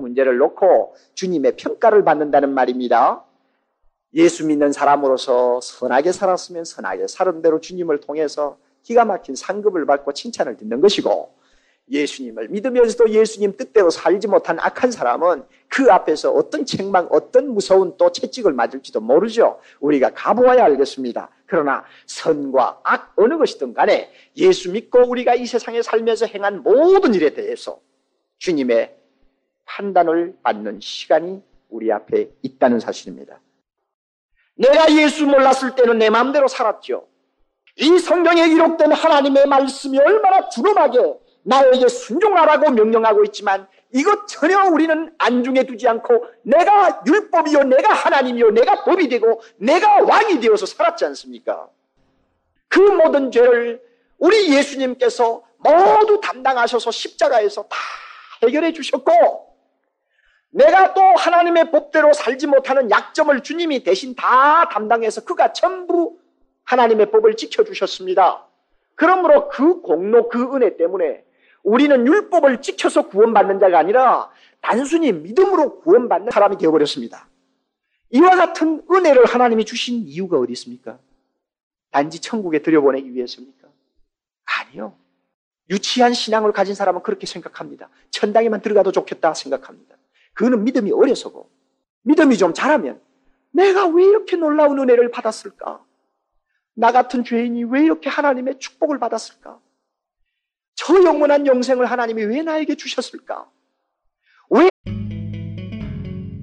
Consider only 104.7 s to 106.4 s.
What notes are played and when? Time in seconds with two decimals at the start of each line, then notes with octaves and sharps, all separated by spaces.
104.86 G#1 G#2 F#3
105.10 E3
105.33 E3
105.58 F#3
105.72 A3
105.80 G#1 F#2 C#3 G#3
106.05 F#3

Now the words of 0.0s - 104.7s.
문제를 놓고 주님의 평가를 받는다는 말입니다. 예수 믿는 사람으로서 선하게 살았으면 선하게 살은 대로 주님을 통해서 기가 막힌 상급을 받고 칭찬을 듣는 것이고 예수님을 믿으면서도 예수님 뜻대로 살지 못한 악한 사람은 그 앞에서 어떤 책망, 어떤 무서운 또 채찍을 맞을지도 모르죠. 우리가 가보아야 알겠습니다. 그러나 선과 악 어느 것이든 간에 예수 믿고 우리가 이 세상에 살면서 행한 모든 일에 대해서 주님의 판단을 받는 시간이 우리 앞에 있다는 사실입니다. 내가 예수 몰랐을 때는 내 마음대로 살았죠. 이 성경에 기록된 하나님의 말씀이 얼마나 두루하게 나에게 순종하라고 명령하고 있지만 이것 전혀 우리는 안중에 두지 않고 내가 율법이요, 내가 하나님이요, 내가 법이 되고 내가 왕이 되어서 살았지 않습니까? 그 모든 죄를 우리 예수님께서 모두 담당하셔서 십자가에서 다 해결해 주셨고 내가 또 하나님의 법대로 살지 못하는 약점을 주님이 대신 다 담당해서 그가 전부 하나님의 법을 지켜주셨습니다. 그러므로 그 공로, 그 은혜 때문에 우리는 율법을 지켜서 구원받는 자가 아니라 단순히 믿음으로 구원받는 사람이 되어버렸습니다. 이와 같은 은혜를 하나님이 주신 이유가 어디 있습니까? 단지 천국에 들여보내기 위해서입니까? 아니요. 유치한 신앙을 가진 사람은 그렇게 생각합니다. 천당에만 들어가도 좋겠다 생각합니다. 그는 믿음이 어려서고 믿음이 좀 자라면 내가 왜 이렇게 놀라운 은혜를 받았을까? 나 같은 죄인이 왜 이렇게 하나님의 축복을 받았을까? 저 영원한 영생을 하나님이 왜 나에게 주셨을까? 왜